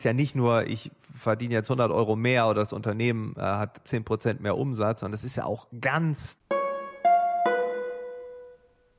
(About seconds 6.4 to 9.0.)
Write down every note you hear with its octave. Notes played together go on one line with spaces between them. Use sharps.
C#5
F5
B4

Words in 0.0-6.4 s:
ja nicht nur, ich verdiene jetzt 100 Euro mehr oder das Unternehmen äh, hat 10 Prozent mehr Umsatz, sondern es ist ja auch ganz